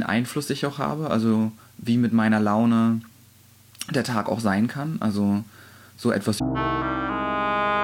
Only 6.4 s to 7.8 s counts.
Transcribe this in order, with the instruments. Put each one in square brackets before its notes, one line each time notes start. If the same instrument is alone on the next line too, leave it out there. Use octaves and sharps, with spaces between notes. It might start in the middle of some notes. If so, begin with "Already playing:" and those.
Already playing: [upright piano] C2 C3 D#3
[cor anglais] A3
G3
G#3